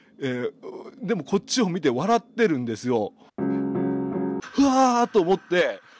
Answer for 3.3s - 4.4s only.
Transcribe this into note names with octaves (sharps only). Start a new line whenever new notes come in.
C#2 C#3 F#3
C#2 C#3 F#3
C#2 C#3 F#3